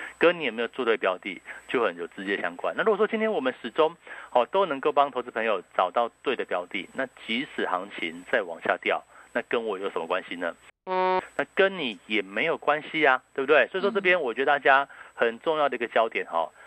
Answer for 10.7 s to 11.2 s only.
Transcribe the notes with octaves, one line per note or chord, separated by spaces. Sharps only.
F#3